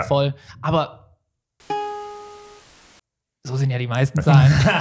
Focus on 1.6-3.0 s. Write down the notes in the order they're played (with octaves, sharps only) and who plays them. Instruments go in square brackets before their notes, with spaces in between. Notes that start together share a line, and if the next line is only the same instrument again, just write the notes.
[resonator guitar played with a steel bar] G#4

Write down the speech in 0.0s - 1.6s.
voll. Aber